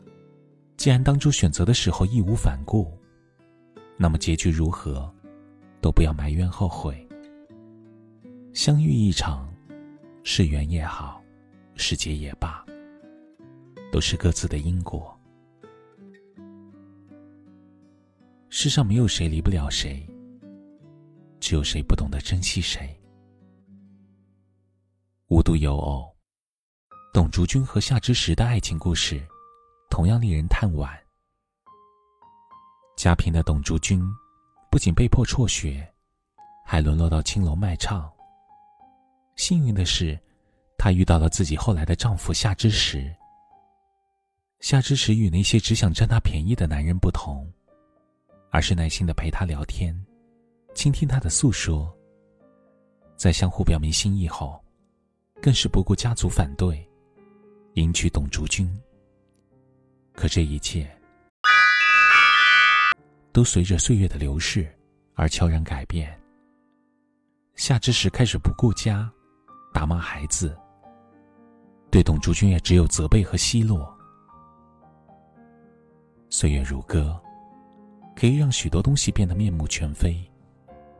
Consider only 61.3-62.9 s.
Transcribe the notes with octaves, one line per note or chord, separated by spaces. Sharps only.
D#6 F#6 G#6 A6 B6 D7
E7
D6 D#6 F6 A6 C#7 D7
F#6 A6 B6 G7